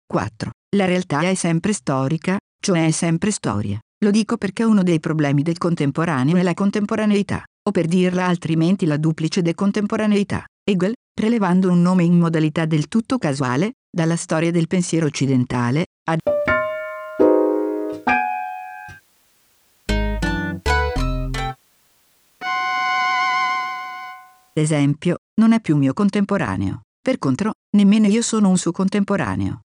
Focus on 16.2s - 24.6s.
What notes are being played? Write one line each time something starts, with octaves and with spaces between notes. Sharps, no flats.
D5
D#5 C6 F6 A6 C#7
D#4 F#4 G#4 B4 C5 D#5
F#5 G#5 G6 G#6 D7 D#7
G#1 G#3 D#4
F#2 E3 D4 A5
D2 E4 A4 B4 F#5
E1 C3 D#5 C6 E6
A3 G5
F#5 C6